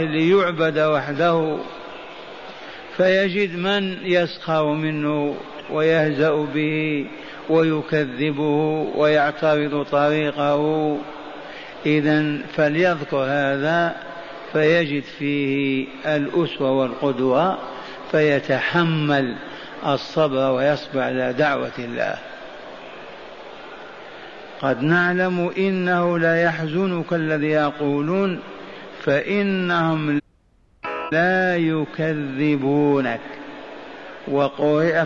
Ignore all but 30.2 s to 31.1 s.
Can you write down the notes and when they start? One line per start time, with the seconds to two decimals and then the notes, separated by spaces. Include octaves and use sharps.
30.84 C#3 E3 G#3 E4 F4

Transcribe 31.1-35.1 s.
لا يكذبونك. وقرئ